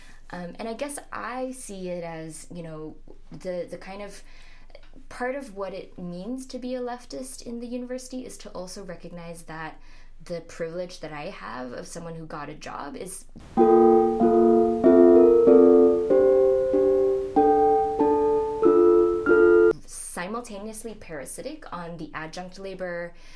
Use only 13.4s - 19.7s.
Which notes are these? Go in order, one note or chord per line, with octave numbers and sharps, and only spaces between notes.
A#3 F4 A4 G5
A#3 F4 A4 F5
C4 F4 A4 E5
A#4
C4 F4 A4 D5
D4 G4 C5
D4 G4
D4 A4 G5
D4 A4 A5
D4 F4 A4 E6
D4 F4 A4 F6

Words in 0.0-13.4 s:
Um, and I guess I see it as, you know, the, the kind of part of what it means to be a leftist in the university is to also recognize that the privilege that I have of someone who got a job is